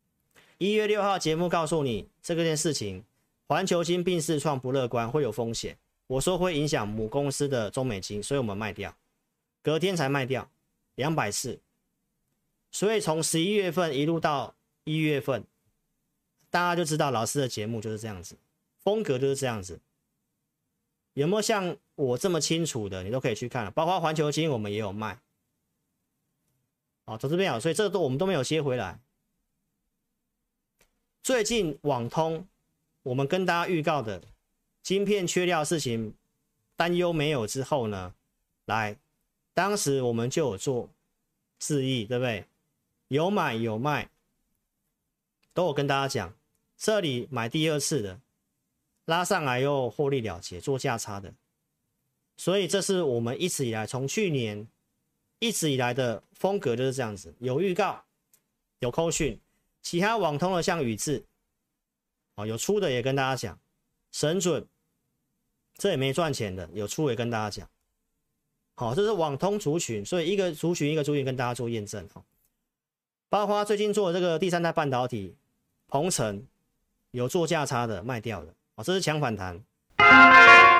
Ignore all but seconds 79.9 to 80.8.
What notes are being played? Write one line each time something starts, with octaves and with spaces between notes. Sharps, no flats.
F4 G#4 C5 F5
C4
F4 A#4 C5 F5
C#5
F#4
F4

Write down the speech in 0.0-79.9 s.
一月六号节目告诉你这个件事情。环球金并视创不乐观，会有风险。我说会影响母公司的中美金，所以我们卖掉，隔天才卖掉两百四。所以从十一月份一路到一月份，大家就知道老师的节目就是这样子，风格就是这样子。有没有像我这么清楚的？你都可以去看了，包括环球晶我们也有卖。好，投资朋友，所以这个都我们都没有接回来。最近网通。我们跟大家预告的晶片缺料事情，担忧没有之后呢，来，当时我们就有做示意，对不对？有买有卖，都有跟大家讲，这里买第二次的，拉上来又获利了结，做价差的，所以这是我们一直以来从去年一直以来的风格就是这样子，有预告，有扣讯，其他网通的像宇智。哦，有出的也跟大家讲，神准，这也没赚钱的，有出也跟大家讲。好，这是网通族群，所以一个族群一个族群跟大家做验证哈。包括最近做的这个第三代半导体，鹏程有做价差的卖掉的，哦，这是强反弹。